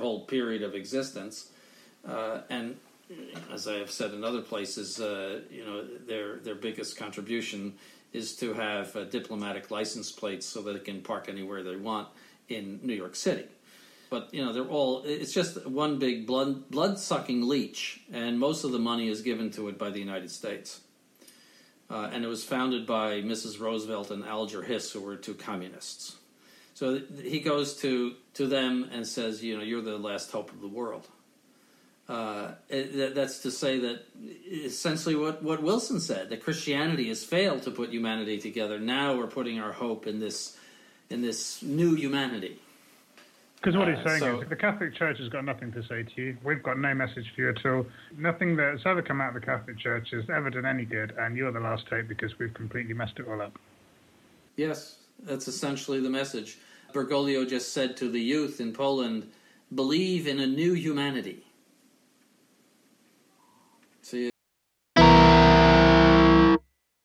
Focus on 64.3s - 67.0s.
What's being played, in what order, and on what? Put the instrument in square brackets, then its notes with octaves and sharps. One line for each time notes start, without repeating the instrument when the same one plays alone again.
[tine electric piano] C2 E3 B3 [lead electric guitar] E4 A#4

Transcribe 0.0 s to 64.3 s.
whole period of existence. Uh, and as I have said in other places, uh, you know, their their biggest contribution is to have uh, diplomatic license plates so that they can park anywhere they want in New York City. But you know, they're all it's just one big blood blood sucking leech, and most of the money is given to it by the United States. Uh, and it was founded by Mrs. Roosevelt and Alger Hiss, who were two communists. So he goes to, to them and says, you know, you're the last hope of the world. Uh, that's to say that essentially what, what Wilson said that Christianity has failed to put humanity together. Now we're putting our hope in this in this new humanity. Because what he's uh, saying so, is, the Catholic Church has got nothing to say to you. We've got no message for you at all. Nothing that's ever come out of the Catholic Church has ever done any good, and you're the last hope because we've completely messed it all up. Yes, that's essentially the message. Bergoglio just said to the youth in Poland, believe in a new humanity. See,